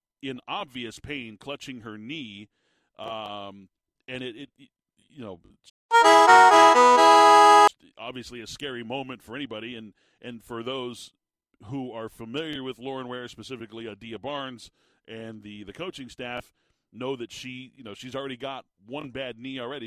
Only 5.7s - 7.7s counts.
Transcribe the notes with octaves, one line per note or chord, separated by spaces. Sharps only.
A#4
E4 G#4
F#4 A#4
E4 G#4
B3
E4 G#4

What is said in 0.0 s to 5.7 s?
in obvious pain, clutching her knee. Um, and it, it, you know,